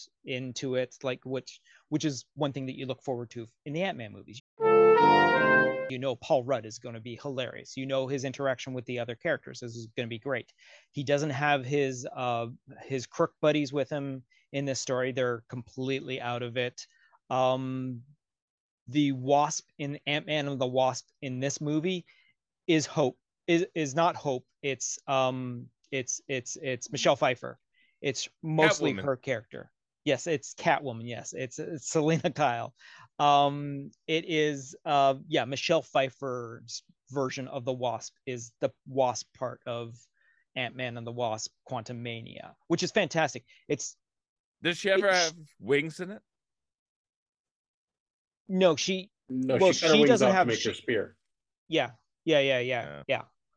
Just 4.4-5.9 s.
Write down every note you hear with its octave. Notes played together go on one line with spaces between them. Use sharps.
C#2 C#3 F3 A4
G2 D3 F3 A#3 A#4
D2 C3 D#3 C5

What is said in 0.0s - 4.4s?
into it like which which is one thing that you look forward to in the Ant-Man movies.